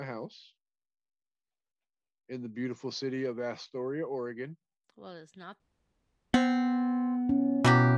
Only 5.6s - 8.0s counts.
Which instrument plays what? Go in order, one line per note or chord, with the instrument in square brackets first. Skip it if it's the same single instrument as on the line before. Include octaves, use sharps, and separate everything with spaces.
[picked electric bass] B3 [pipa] C4
[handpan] C#4
[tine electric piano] B2 [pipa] E3 F#3 G4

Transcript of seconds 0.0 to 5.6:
house, in the beautiful city of Astoria, Oregon. well, it's not